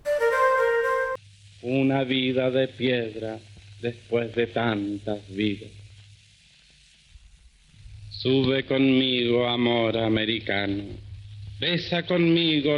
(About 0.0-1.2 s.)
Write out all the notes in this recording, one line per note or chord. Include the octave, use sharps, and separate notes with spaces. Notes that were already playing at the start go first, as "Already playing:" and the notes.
D5
A#4
C5
A#4
C5